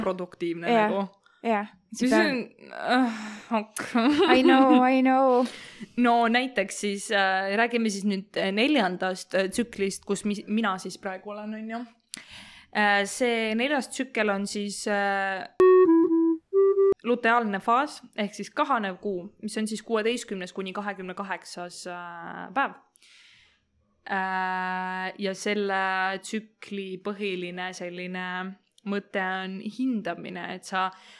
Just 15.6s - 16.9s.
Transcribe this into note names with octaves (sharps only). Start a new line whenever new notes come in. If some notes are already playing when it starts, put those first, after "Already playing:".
Already playing: F#4
E4
F#4
E4
G4
G4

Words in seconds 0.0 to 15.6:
produktiivne ja. nagu. jah. siis on uh,. I know, I know. no näiteks siis äh, räägime siis nüüd neljandast äh, tsüklist, kus mi mina siis praegu olen, on ju Äh, see neljas tsükkel on siis äh,